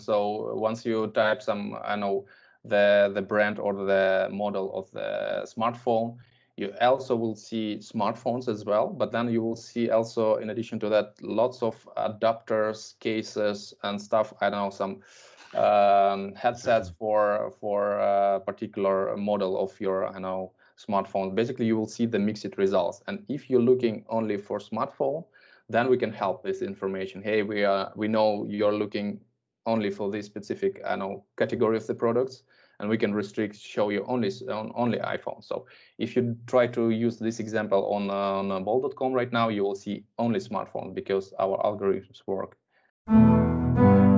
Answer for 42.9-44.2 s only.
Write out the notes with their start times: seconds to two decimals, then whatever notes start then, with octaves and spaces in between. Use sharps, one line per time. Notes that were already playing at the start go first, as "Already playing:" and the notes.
43.09 E2 B2 A3
43.77 G2 B3